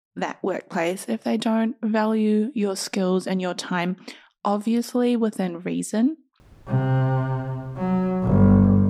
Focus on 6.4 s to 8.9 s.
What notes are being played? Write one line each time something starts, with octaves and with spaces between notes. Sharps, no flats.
C3
F#3
G1